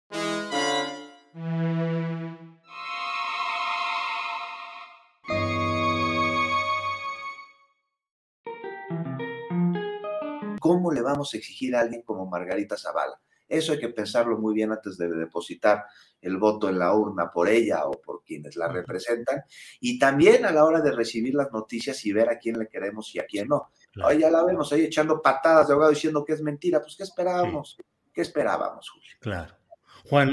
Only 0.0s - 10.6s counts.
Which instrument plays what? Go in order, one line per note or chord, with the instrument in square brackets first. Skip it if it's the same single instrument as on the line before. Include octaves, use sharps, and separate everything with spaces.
[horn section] E3 G#3
D3 C#4 F4 F5 B5
[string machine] E3
[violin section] F5 A#5 C6 C#6 D#6 E6
[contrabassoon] E2 [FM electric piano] G2 D#5 C7 [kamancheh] C#5 D#6 [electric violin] C#6 C#7
[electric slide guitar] A#4
G4
E3
C3
A#4
F3
G#4
D#5
D4
G#3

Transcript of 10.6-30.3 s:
cómo le vamos a exigir a alguien como Margarita Zavala? Eso hay que pensarlo muy bien antes de depositar el voto en la urna por ella o por quienes la representan. Y también a la hora de recibir las noticias y ver a quién le queremos y a quién no. Hoy ya la vemos ahí echando patadas de abogado diciendo que es mentira. Pues, ¿qué esperábamos? ¿Qué esperábamos, Julio? Claro. Juan,